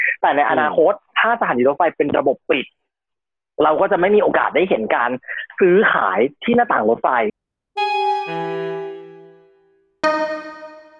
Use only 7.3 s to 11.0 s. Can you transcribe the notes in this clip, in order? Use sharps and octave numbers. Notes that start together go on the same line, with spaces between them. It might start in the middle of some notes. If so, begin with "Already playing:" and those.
G4 G#5
E3
D#4 D#5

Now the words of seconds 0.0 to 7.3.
แต่ในอนาคตถ้าสถานีรถไฟเป็นระบบปิดเราก็จะไม่มีโอกาสได้เห็นการซื้อขายที่หน้าต่างรถไฟ